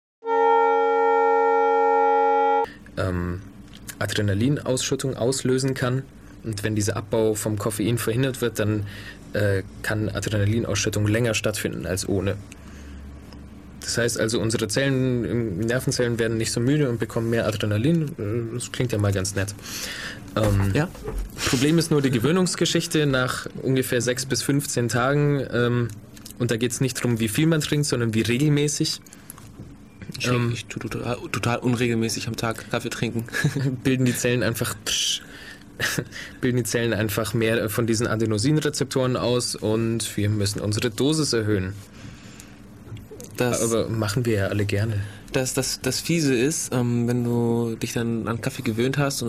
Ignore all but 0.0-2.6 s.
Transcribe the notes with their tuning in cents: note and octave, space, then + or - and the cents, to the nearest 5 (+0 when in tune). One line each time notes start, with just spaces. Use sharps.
C#4 +0 A#4 -25